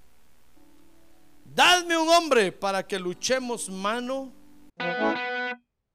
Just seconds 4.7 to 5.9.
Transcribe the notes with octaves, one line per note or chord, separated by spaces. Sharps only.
F3 B3
A3 C#4 E4
B3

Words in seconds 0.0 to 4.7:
Dadme un hombre para que luchemos mano